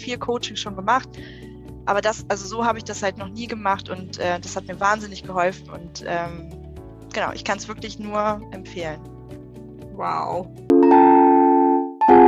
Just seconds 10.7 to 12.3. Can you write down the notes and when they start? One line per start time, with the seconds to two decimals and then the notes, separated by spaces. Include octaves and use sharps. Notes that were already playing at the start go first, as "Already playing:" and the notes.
Already playing: C#4 F4 A4
10.83 A#5
10.91 G5 A5
12.01 A5
12.08 C4 F4 G#4 F#5 G#5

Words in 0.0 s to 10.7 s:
viel Coaching schon gemacht. Aber das, also so habe ich das halt noch nie gemacht und äh, das hat mir wahnsinnig geholfen. Und ähm, genau, ich kann es wirklich nur empfehlen. Wow.